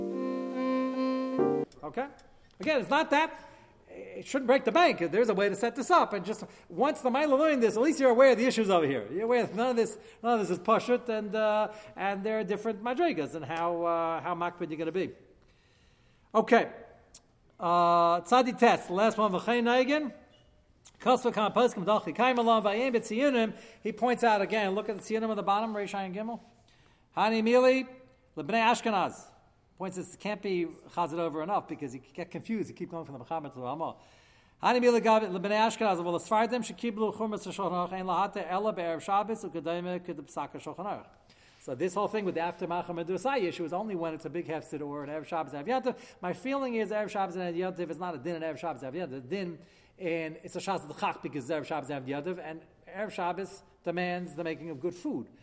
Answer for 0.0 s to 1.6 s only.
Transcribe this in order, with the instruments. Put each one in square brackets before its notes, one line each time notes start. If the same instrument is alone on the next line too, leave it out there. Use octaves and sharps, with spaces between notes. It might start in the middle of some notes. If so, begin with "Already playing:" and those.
Already playing: [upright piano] G3 A#3 D4 F4
[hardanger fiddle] C4
C4
C4
[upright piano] D3 A#3 G4 A#4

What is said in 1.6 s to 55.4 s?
Okay? Again, it's not that. It shouldn't break the bank. There's a way to set this up. And just once the Mila learned this, at least you're aware of the issues over here. You're aware that none of this, none of this is pashut, and uh, and there are different madrigas and how uh, how makbid you're going to be. Okay, uh, tzadi test. Last one, again. He points out again, look at the tziyunim on the bottom, Reish Ayin Gimel. Hani Mili, Lebnei Ashkenaz. Points this can't be chazed over enough because you get confused. You keep going from the Mechaber to the Ramah. Hani Mili Lebnei Ashkenaz, well, the shekiblu churmas shulchan ein lahate ela be'erev Shabbos u'kedayme kedepsaka shulchan aruch. So this whole thing with the after Machem Medusai issue is only when it's a big hefsid or an Erev Shabbos Avyanta. My feeling is Erev Shabbos and if it's not a din and Erev Shabbos Avyanta, the din and it's a Shas of the Chach because Erev Shabbos Avyanta, and Erev Shabbos demands the making of good food.